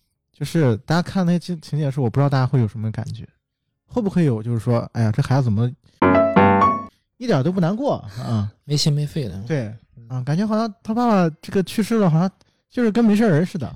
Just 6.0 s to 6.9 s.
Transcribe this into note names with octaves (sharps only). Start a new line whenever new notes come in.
F#2
E5
G2
C#6